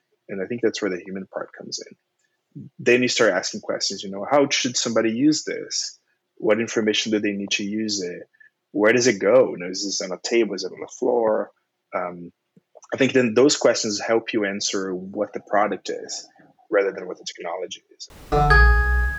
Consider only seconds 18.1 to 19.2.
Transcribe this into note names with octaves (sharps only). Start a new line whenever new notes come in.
F#1 D3
A#1 G#4 G#6
B1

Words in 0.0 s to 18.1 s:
and I think that's where the human part comes in. Then you start asking questions, you know, how should somebody use this? What information do they need to use it? Where does it go? You know, is this on a table? Is it on the floor? Um, I think then those questions help you answer what the product is rather than what the technology is.